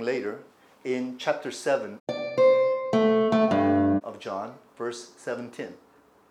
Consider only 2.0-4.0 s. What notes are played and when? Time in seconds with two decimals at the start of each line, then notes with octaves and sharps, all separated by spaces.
2.09 D5
2.38 C5
2.93 A3
3.32 A3
3.51 G2